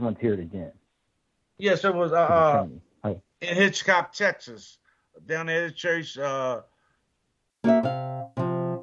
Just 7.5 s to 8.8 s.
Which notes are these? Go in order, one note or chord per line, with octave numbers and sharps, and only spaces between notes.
A#3 F#4 D#5 E5
C3 F5
C3 F3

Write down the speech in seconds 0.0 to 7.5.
want to hear it again. Yes, it was uh, uh, in Hitchcock, Texas, down there at the church, uh,